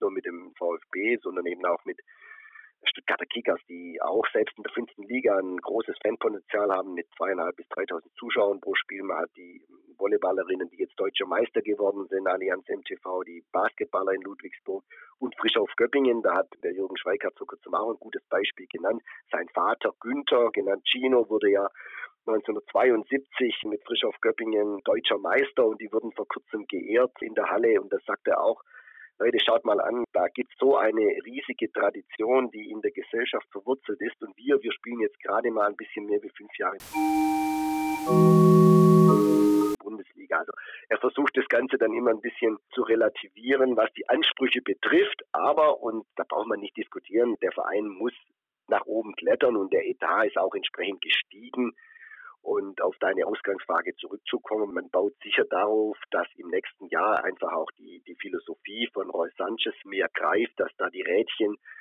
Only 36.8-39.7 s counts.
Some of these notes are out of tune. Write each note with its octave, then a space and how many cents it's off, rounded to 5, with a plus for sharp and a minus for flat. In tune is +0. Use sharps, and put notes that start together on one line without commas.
D#4 +0 G5 +0
E3 +0 G#3 +0 F#4 +10
D#4 -25 G#4 +0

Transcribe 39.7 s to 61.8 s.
Bundesliga. Also er versucht das Ganze dann immer ein bisschen zu relativieren, was die Ansprüche betrifft, aber, und da braucht man nicht diskutieren, der Verein muss nach oben klettern und der Etat ist auch entsprechend gestiegen. Und auf deine Ausgangsfrage zurückzukommen, man baut sicher darauf, dass im nächsten Jahr einfach auch die, die Philosophie von Roy Sanchez mehr greift, dass da die Rädchen